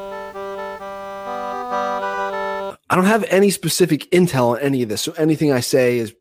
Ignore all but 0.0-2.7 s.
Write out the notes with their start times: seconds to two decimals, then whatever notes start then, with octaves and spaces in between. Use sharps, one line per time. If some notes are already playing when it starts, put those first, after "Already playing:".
Already playing: G3
0.11 A4
0.34 G3 G4
0.57 A4
0.79 G3 G4
1.26 B3
1.71 G3 G4
2.01 G4 B4
2.17 G3
2.32 A4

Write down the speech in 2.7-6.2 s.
I don't have any specific intel on any of this, so anything I say is